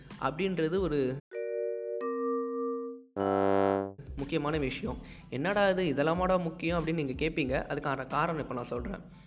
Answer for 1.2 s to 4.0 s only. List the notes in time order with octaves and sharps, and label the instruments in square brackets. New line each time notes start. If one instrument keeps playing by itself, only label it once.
[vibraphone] F#4 A#4 D5
C4 A#4 D6
[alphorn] G2 [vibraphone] F#5 E6